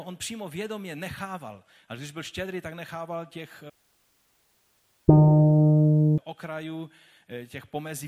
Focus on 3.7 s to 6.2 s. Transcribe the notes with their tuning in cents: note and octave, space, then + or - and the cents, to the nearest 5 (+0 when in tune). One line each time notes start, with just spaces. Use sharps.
D#3 -35